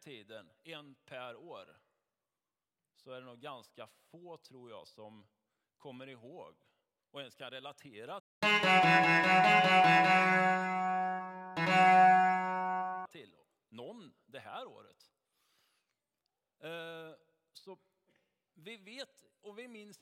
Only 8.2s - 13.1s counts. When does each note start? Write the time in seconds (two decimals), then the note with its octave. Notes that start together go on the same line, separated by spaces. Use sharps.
8.43 G#3
8.63 F#3
8.83 E3
9.03 E3
9.23 F#3
9.44 G#3
9.64 F#3
9.84 E3
10.04 F#3
11.57 E3
11.66 F#3